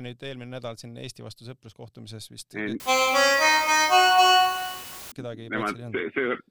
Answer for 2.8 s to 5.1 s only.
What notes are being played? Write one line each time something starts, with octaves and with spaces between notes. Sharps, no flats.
C4
C#4
D#4
D#4
F#4
F#4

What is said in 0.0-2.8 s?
nüüd eelmine nädal siin Eesti vastu sõpruskohtumises vist ei,